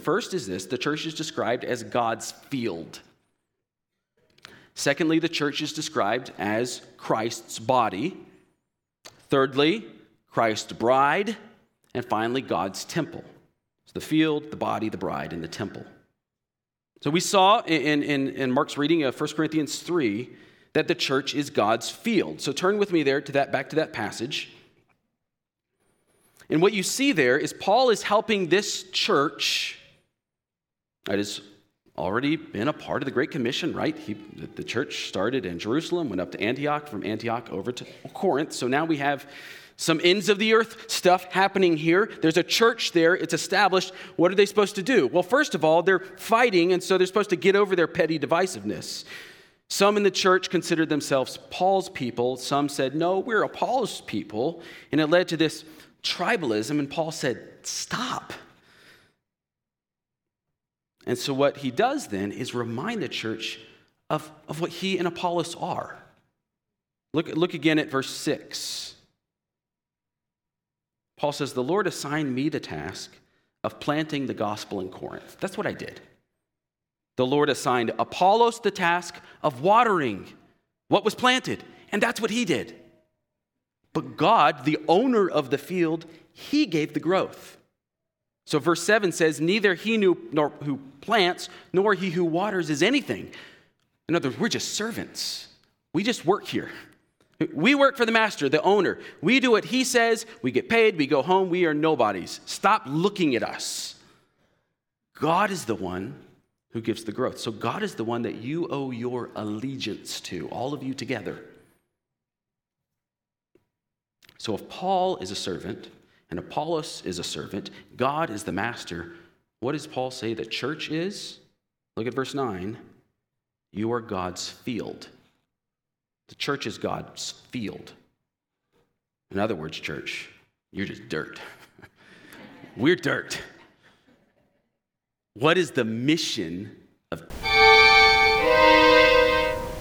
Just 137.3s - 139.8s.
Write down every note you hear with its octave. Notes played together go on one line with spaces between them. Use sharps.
A4 G5 D6 C#7
D#4 B4 C5